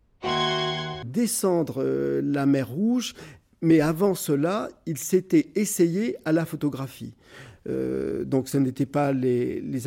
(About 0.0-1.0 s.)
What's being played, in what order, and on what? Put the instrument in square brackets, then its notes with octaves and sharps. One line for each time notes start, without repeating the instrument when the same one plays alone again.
[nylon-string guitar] D#2 E5 G5 [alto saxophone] F#4 [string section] F#5 C6 G#6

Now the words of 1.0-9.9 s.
descendre euh, la mer Rouge. Mais avant cela, il s'était essayé à la photographie. donc ce n'était pas les, les,